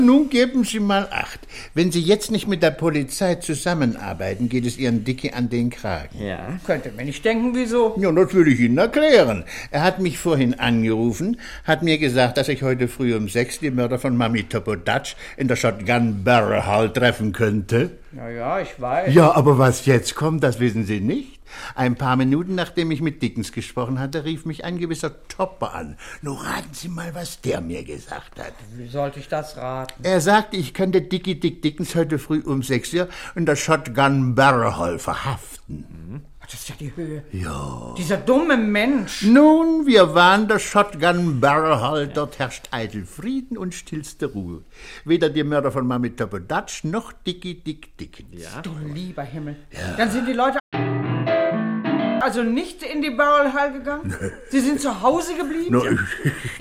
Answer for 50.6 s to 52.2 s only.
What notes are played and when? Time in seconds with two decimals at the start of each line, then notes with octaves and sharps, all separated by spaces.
50.74 B2 E3 D4 G4 G#4
51.02 G#2 B2 D3 E3
51.27 E4 F4 G#4 C5 D5 E5
51.51 E3 A3
51.84 D3 G3 C#4 D#4 E4
51.99 G3 A#3 D4 D#5 E5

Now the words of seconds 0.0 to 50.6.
nun geben Sie mal Acht. Wenn Sie jetzt nicht mit der Polizei zusammenarbeiten, geht es Ihren Dicky an den Kragen. Ja. Könnte mir nicht denken, wieso. Ja, das will ich Ihnen erklären. Er hat mich vorhin angerufen, hat mir gesagt, dass ich heute früh um sechs die Mörder von Mami Topodatsch in der Shotgun Barrel Hall treffen könnte. Ja, ja, ich weiß. Ja, aber was jetzt kommt, das wissen Sie nicht. Ein paar Minuten nachdem ich mit Dickens gesprochen hatte, rief mich ein gewisser Topper an. Nun raten Sie mal, was der mir gesagt hat. Wie sollte ich das raten? Er sagte, ich könnte Dickie Dick Dickens heute früh um sechs Uhr in der Shotgun Barrel Hall verhaften. Das ist ja die Höhe. Ja. Dieser dumme Mensch. Nun, wir waren der Shotgun Barrel Hall. Dort herrscht eitel Frieden und stillste Ruhe. Weder die Mörder von Mami Topodatsch noch Dickie Dick Dickens. Ja. Du lieber Himmel. Dann sind die Leute